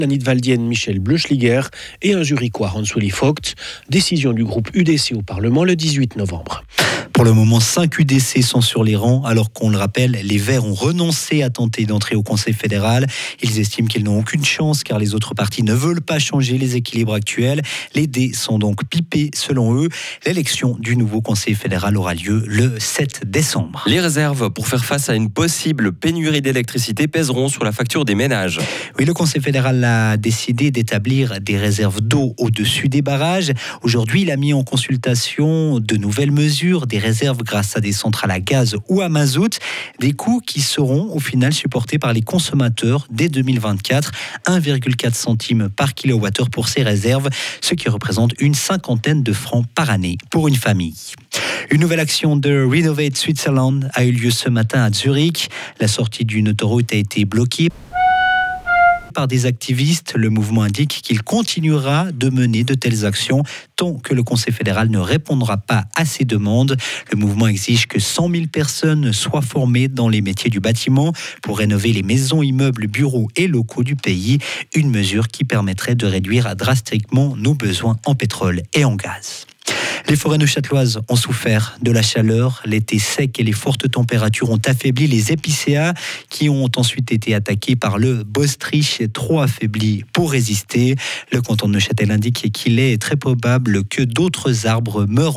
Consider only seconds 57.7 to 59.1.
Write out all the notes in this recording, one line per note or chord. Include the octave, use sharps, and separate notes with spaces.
F#5
F5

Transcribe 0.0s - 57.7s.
la nidwaldienne Michel Bleuschliger, et un zurichois Hans Vogt. Décision du groupe UDC au Parlement le 18 novembre. Pour le moment, 5 UDC sont sur les rangs, alors qu'on le rappelle, les Verts ont renoncé à tenter d'entrer au Conseil fédéral. Ils estiment qu'ils n'ont aucune chance car les autres partis ne veulent pas changer les équilibres actuels. Les dés sont donc pipés selon eux. L'élection du nouveau Conseil fédéral aura lieu le 7 décembre. Les réserves pour faire face à une possible pénurie d'électricité pèseront sur la facture des ménages. Oui, le Conseil fédéral a décidé d'établir des réserves d'eau au-dessus des barrages. Aujourd'hui, il a mis en consultation de nouvelles mesures, des réserves grâce à des centrales à gaz ou à mazout, des coûts qui seront au final supportés par les consommateurs dès 2024, 1,4 centimes par kilowattheure pour ces réserves, ce qui représente une cinquantaine de francs par année pour une famille. Une nouvelle action de Renovate Switzerland a eu lieu ce matin à Zurich. La sortie d'une autoroute a été bloquée